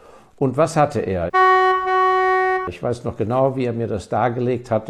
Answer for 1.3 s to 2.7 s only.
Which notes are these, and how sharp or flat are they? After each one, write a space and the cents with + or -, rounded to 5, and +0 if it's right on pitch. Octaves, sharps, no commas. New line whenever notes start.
F#4 +15
F#4 +15